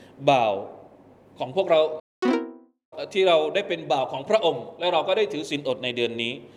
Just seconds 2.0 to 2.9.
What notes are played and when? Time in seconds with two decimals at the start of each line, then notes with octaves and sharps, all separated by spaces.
2.22 F#4
2.25 B3
2.28 C4
2.30 E4
2.33 A#4